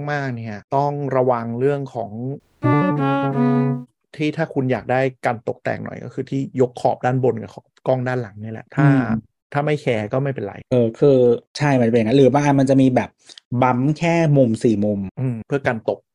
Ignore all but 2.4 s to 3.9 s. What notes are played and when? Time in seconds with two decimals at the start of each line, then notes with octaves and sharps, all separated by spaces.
2.64 B2 D4
2.73 D3
2.82 F#3
2.91 D3
3.00 C#3 C#4
3.22 C#3
3.34 C#3 B3